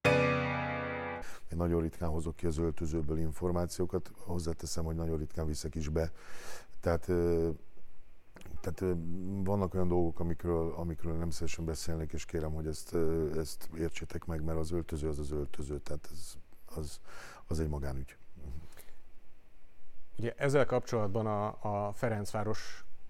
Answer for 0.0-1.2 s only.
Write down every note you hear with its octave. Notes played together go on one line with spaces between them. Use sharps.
F2 C#3 B3 D5 D6 D#7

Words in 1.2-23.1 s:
én nagyon ritkán hozok ki az öltözőből információkat, hozzáteszem, hogy nagyon ritkán viszek is be. Tehát tehát vannak olyan dolgok, amikről, amikről nem szívesen beszélnek, és kérem, hogy ezt, ezt értsétek meg, mert az öltöző az az öltöző, tehát ez, az, az egy magánügy. Ugye ezzel kapcsolatban a, a Ferencváros